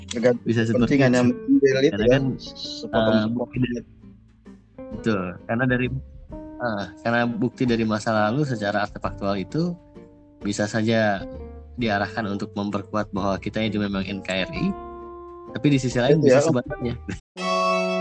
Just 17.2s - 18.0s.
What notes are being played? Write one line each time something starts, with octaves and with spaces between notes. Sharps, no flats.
F#3 E5 C#6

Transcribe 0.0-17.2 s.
bisa seperti itu. karena kan uh, bukti dari, betul. Karena dari uh, karena bukti dari masa lalu secara artefaktual itu bisa saja diarahkan untuk memperkuat bahwa kita itu memang NKRI tapi di sisi lain bisa ya, sebenarnya